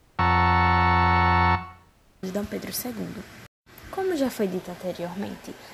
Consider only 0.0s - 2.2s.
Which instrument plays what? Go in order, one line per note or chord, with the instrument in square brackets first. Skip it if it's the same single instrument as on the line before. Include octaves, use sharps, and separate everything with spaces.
[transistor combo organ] F2 F#5 A5 A#5 C#6 E6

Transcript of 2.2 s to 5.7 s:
de Dom Pedro II. Como já foi dito anteriormente,